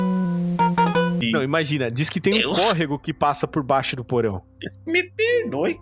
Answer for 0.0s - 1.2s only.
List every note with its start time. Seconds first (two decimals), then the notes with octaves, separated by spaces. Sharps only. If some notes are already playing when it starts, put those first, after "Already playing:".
Already playing: F#3 B4
0.25 F3
0.59 F3 A#4
0.77 F3 A#4
0.86 G#4
0.95 F3 B4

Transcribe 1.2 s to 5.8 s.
e. Não, imagina, diz que tem um Deus. córrego que passa por baixo do porão. Me perdoe,